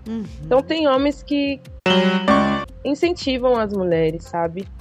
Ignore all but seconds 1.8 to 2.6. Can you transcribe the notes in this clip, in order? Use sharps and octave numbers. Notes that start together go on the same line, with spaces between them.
F#3 G3 E7 F#7 G7
C#2 D5 C#6